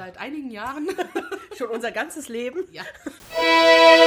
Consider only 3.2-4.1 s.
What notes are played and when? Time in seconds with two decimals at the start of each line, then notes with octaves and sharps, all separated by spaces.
3.34 E4 B4 E5